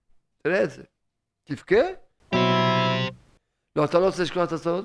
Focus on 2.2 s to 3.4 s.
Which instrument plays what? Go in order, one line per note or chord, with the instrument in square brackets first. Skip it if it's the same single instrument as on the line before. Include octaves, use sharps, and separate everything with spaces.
[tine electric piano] B2 F#3 [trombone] E4 [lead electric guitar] G4 C5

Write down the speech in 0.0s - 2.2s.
תראה את זה. תבכה?